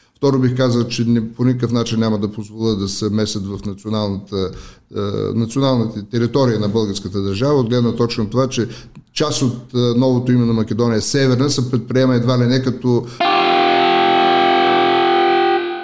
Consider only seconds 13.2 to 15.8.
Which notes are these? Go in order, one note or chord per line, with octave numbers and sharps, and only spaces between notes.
F4 G4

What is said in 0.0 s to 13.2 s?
Второ бих казал, че не, по никакъв начин няма да позволя да се месят в националната, е, националната територия на българската държава, от гледна точка на това, че част от е, новото име на Македония е северна, се предприема едва ли не като